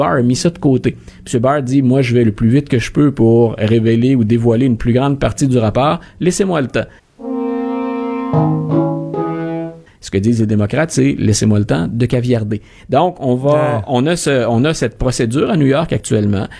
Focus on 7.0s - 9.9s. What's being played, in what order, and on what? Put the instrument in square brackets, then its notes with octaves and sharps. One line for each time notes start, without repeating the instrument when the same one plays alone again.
[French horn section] A#3 C4
[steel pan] D#3
D#3 C#4 E4
[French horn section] E3 [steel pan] G#4